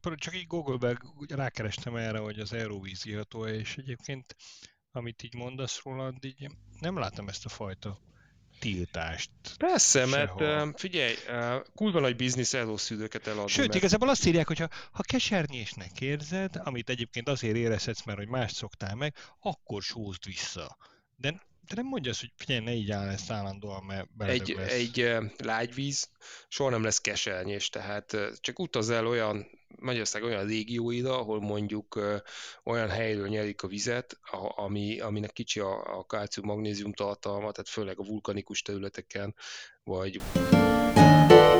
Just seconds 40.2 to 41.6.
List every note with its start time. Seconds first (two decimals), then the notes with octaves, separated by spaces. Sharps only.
40.35 C4
40.52 A#3 D4
40.96 D#2 E3 D4 D#5 G#5
41.30 F4 A4 B4 D5 D#5 F#5